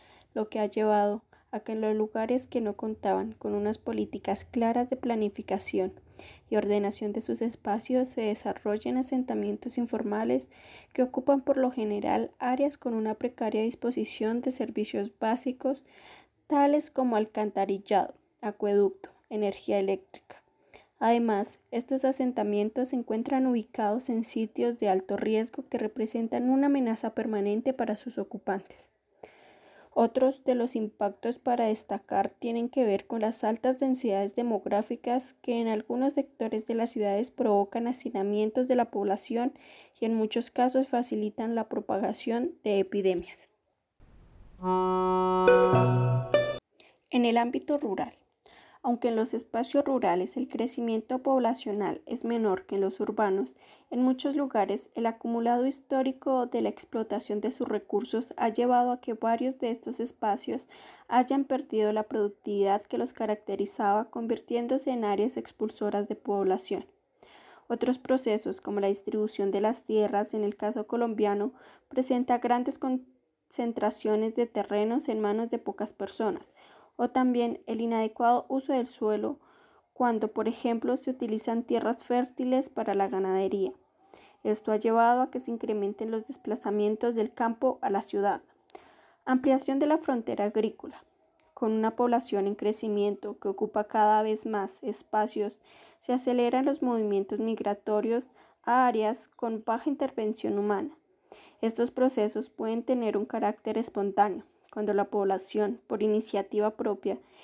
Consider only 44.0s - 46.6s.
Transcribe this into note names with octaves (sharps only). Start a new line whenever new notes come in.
F#3
B4
B2 E5
D5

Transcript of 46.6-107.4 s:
En el ámbito rural, aunque en los espacios rurales el crecimiento poblacional es menor que en los urbanos, en muchos lugares el acumulado histórico de la explotación de sus recursos ha llevado a que varios de estos espacios hayan perdido la productividad que los caracterizaba, convirtiéndose en áreas expulsoras de población. Otros procesos, como la distribución de las tierras en el caso colombiano, presenta grandes concentraciones de terrenos en manos de pocas personas, o también el inadecuado uso del suelo cuando, por ejemplo, se utilizan tierras fértiles para la ganadería. Esto ha llevado a que se incrementen los desplazamientos del campo a la ciudad. Ampliación de la frontera agrícola. Con una población en crecimiento que ocupa cada vez más espacios, se aceleran los movimientos migratorios a áreas con baja intervención humana. Estos procesos pueden tener un carácter espontáneo, cuando la población, por iniciativa propia,